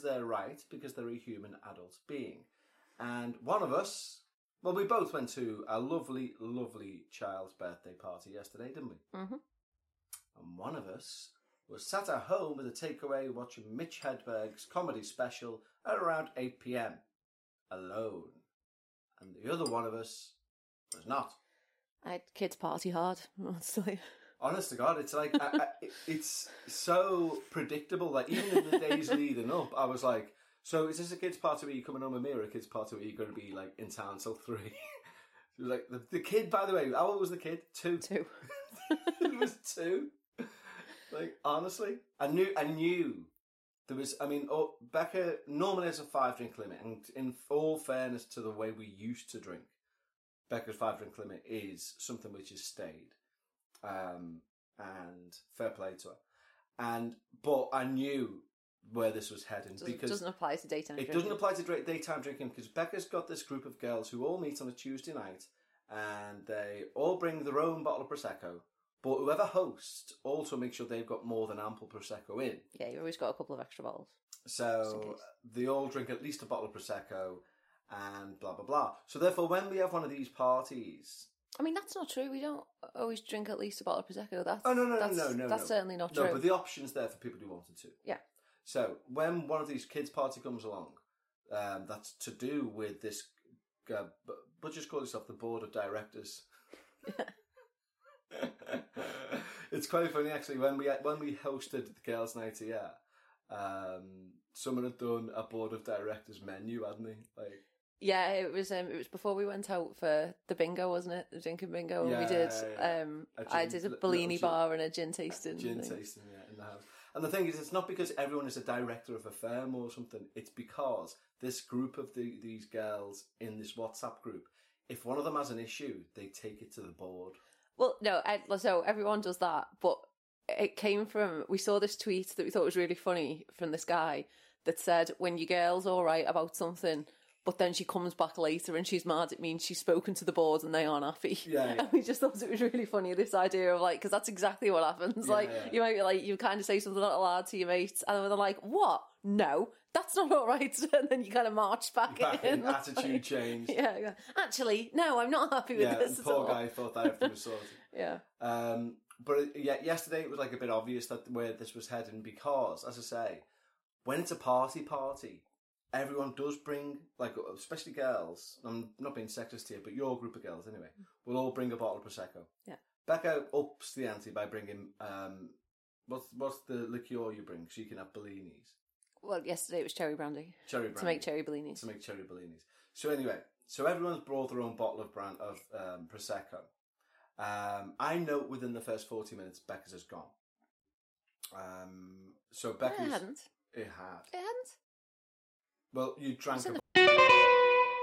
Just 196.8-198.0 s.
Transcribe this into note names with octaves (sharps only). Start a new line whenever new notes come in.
F#4
D5
C5
B4